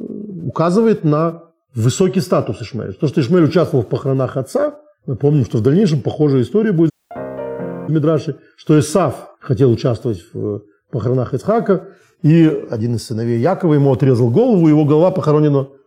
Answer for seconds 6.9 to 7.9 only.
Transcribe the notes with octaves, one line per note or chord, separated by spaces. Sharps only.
F5
C2 C5 D#5
A#4 D5
C3 F3 C5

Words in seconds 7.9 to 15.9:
в Мидраше, что Исав хотел участвовать в похоронах Ицхака, и один из сыновей Якова ему отрезал голову, его голова похоронена,